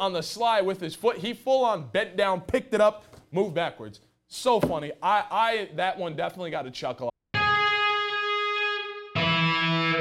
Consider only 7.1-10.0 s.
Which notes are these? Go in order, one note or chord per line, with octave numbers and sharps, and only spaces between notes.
G#4 G#5
B4 E5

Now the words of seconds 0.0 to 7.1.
on the sly with his foot. He full on bent down, picked it up, moved backwards. So funny. I, I that one definitely got a chuckle